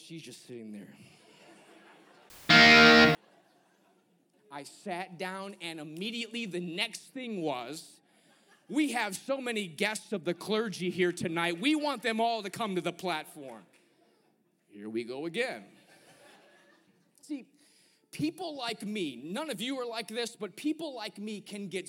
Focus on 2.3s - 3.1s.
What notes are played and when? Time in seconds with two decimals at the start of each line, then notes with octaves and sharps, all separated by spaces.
2.50 D#3 A#3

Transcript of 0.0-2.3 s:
She's just sitting there.